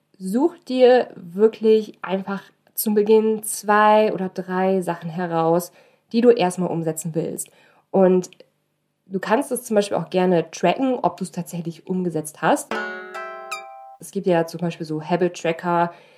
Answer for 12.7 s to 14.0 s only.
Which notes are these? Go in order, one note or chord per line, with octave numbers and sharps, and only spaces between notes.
F#3 G#3 A3 C#5
E5 G5 C6
D#6 D7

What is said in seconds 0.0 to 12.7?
such dir wirklich einfach zum Beginn zwei oder drei Sachen heraus, die du erstmal umsetzen willst. Und du kannst es zum Beispiel auch gerne tracken, ob du es tatsächlich umgesetzt hast.